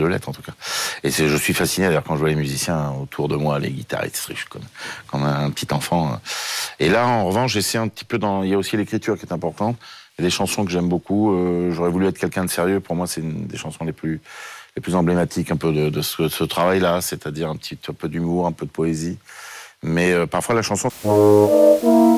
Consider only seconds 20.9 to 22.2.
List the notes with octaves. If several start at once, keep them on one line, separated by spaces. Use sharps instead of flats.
G#2
A3 D#4 B4 D5
A#3 E4